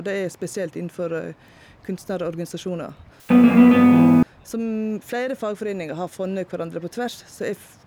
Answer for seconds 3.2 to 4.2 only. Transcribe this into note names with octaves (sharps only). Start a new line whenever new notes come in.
F#2 B3
A#3
F#2
B3
G#2 B3
E3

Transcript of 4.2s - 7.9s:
Som flere fagforeninger har funnet hverandre på tvers. Så jeg